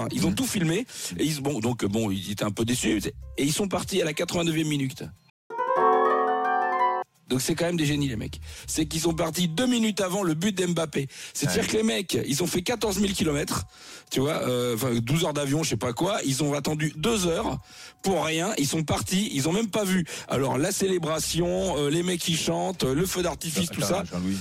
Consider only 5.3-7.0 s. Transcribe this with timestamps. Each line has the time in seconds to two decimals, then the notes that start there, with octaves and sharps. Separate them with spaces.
5.50 A#4
5.58 B4
5.67 C5
5.76 F#3 A3 C4 C#5
5.93 C#5
6.05 D5 D#5
6.27 F#5
6.44 G5
6.62 A5
6.72 C6
6.79 B5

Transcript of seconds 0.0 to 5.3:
hein. Ils ont tout filmé. Et ils, bon, donc bon, ils étaient un peu déçus. Et ils sont partis à la 89e minute.